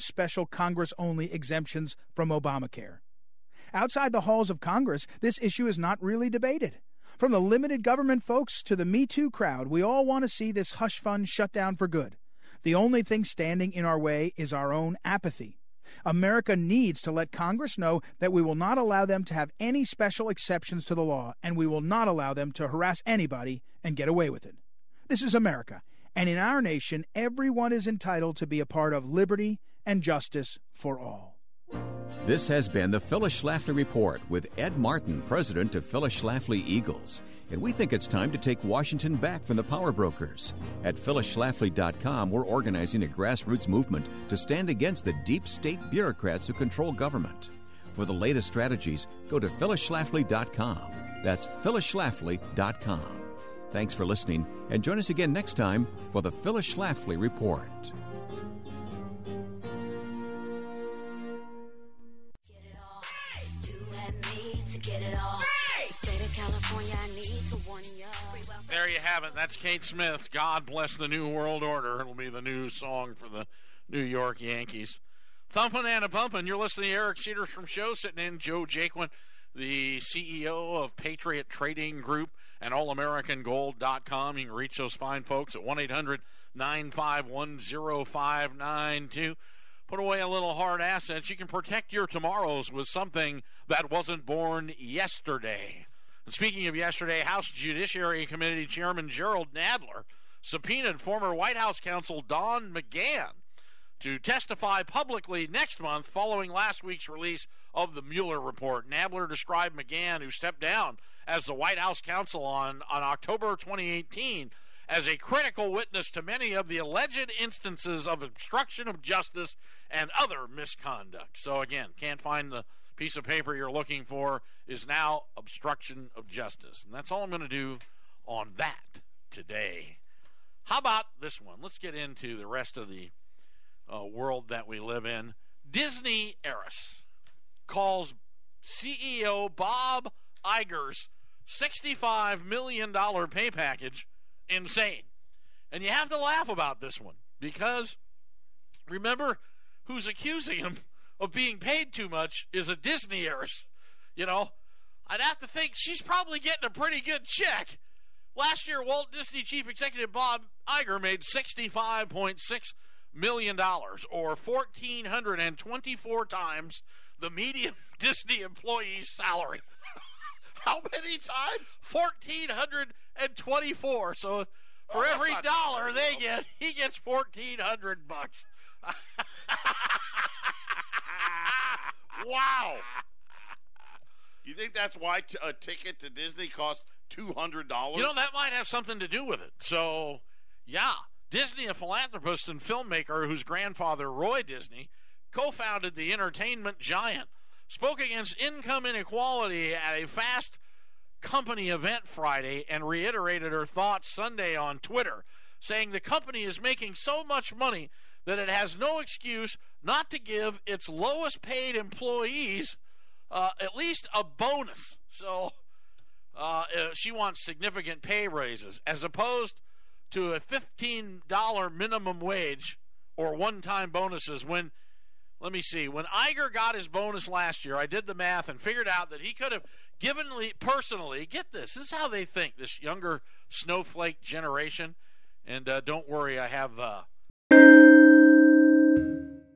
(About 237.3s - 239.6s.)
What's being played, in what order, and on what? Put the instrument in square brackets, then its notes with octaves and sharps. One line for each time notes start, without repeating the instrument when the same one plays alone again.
[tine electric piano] C#4 D#4 C5 G6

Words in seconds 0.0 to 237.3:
special Congress only exemptions from Obamacare. Outside the halls of Congress, this issue is not really debated. From the limited government folks to the Me Too crowd, we all want to see this hush fund shut down for good. The only thing standing in our way is our own apathy. America needs to let Congress know that we will not allow them to have any special exceptions to the law, and we will not allow them to harass anybody and get away with it. This is America, and in our nation, everyone is entitled to be a part of liberty and justice for all. This has been the Phyllis Schlafly Report with Ed Martin, president of Phyllis Schlafly Eagles. And we think it's time to take Washington back from the power brokers. At phyllisschlafly.com, we're organizing a grassroots movement to stand against the deep state bureaucrats who control government. For the latest strategies, go to phyllisschlafly.com. That's phyllisschlafly.com. Thanks for listening, and join us again next time for the Phyllis Schlafly Report. There you have it. That's Kate Smith. God bless the New World Order. It'll be the new song for the New York Yankees. Thumpin' and a pumpin'. You're listening to Eric Cedarstrom Show, sitting in Joe Jaquin, the CEO of Patriot Trading Group and AllAmericanGold.com. You can reach those fine folks at 1 800 951 0592. Put away a little hard assets, you can protect your tomorrows with something that wasn't born yesterday. And speaking of yesterday, House Judiciary Committee Chairman Jerrold Nadler subpoenaed former White House counsel Don McGahn to testify publicly next month following last week's release of the Mueller report. Nadler described McGahn, who stepped down as the White House counsel on, on October 2018, as a critical witness to many of the alleged instances of obstruction of justice and other misconduct. So, again, can't find the piece of paper you're looking for, is now obstruction of justice. And that's all I'm going to do on that today. How about this one? Let's get into the rest of the uh, world that we live in. Disney heiress calls CEO Bob Iger's $65 million pay package insane. And you have to laugh about this one because remember who's accusing him of being paid too much is a Disney heiress. You know, I'd have to think she's probably getting a pretty good check. Last year, Walt Disney chief executive Bob Iger made $65.6 million, or 1,424 times the median Disney employee's salary. How many times? 1,424. So for Oh, every dollar they get, he gets 1,400 bucks. Wow. You think that's why t- a ticket to Disney costs two hundred dollars? You know, that might have something to do with it. So, yeah. Disney, a philanthropist and filmmaker whose grandfather, Roy Disney, co founded the entertainment giant, spoke against income inequality at a Fast Company event Friday and reiterated her thoughts Sunday on Twitter, saying the company is making so much money that it has no excuse not to give its lowest paid employees uh, at least a bonus. So, uh, uh, she wants significant pay raises as opposed to a $15 minimum wage or one time bonuses when let me see when Iger got his bonus last year I did the math and figured out that he could have given me personally get this this is how they think this younger snowflake generation and uh, don't worry I have uh,